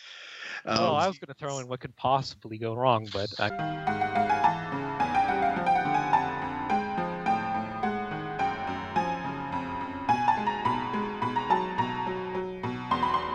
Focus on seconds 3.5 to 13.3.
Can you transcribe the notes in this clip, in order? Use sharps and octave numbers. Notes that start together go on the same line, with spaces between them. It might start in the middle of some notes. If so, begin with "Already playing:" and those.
Already playing: G3 F5
D#3
G#2 F#5
F#5
G#2 F5
G#5
E3 A5
C#3
E2 G#5
G5
G3 F#5
F5
F3
G5
F#5
D3
G#5
F2 A5
F2
G#3 G5
F3
A2 G5
A2
G#3 F#5
D#3
F#2 G5
F#2
F3 G#5
C#3
F2
F2
B2 G#5
A5
G#3
A#5
B2 B5
G#3
B2 B5
A#5
F#3 A5
B2 A#5
F#3
F#3
B2
E2 C6
B5
C6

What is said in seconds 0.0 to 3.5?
um, oh, I was going to throw in what could possibly go wrong, but I